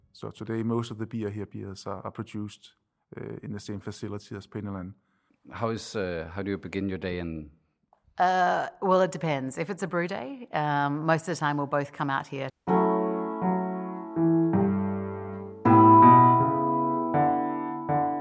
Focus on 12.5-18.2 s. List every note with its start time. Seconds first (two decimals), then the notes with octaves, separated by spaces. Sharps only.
12.67 F#3 A3 C#4 E4
13.42 F#3
14.16 E3
14.53 G2
15.65 A2 B3 E4 G4 B4
16.02 B2
16.40 C#3
17.14 D3
17.89 D3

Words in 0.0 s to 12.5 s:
So today, most of the beer here beers are, produced uh, in the same facility as Penyllan. How is how do you begin your day and Uh, well, it depends. If it's a brew day, um, most of the time we'll both come out here